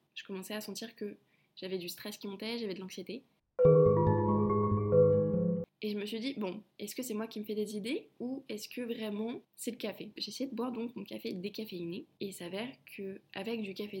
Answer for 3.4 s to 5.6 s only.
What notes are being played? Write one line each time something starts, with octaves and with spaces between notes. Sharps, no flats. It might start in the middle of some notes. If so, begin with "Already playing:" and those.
B4
D#3 G#4
G4
G#2 G4
F4
G#2 D#4
F4
G#3 G4
G#4
G#2 G4
G4
G#2
G#4
D#3 B4
G#3
F3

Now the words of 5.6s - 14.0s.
Et je me suis dit, bon, est-ce que c'est moi qui me fais des idées ou est-ce que vraiment c'est le café? J'ai essayé de boire donc mon café décaféiné et il s'avère que avec du café